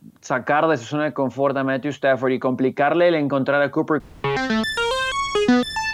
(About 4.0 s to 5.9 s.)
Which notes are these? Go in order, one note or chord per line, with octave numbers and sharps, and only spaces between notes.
C#3
C4
A3
A6
A#4
C5
C#6
G#4
B3
A6
A5